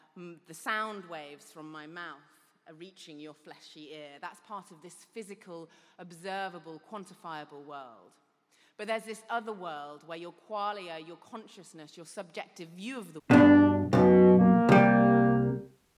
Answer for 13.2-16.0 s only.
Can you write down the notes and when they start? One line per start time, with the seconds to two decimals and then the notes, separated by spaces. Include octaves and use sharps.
13.31 G2 B2 D4
13.93 B1 F#2 B2
14.39 A#3
14.69 C2 G3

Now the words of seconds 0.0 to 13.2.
mm, the sound waves from my mouth are reaching your fleshy ear. That's part of this physical, observable, quantifiable world. But there's this other world where your qualia, your consciousness, your subjective view of the